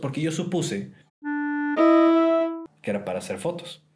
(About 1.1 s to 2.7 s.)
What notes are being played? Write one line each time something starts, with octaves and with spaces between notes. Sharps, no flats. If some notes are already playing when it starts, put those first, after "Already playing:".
D4
E4 D#5
E5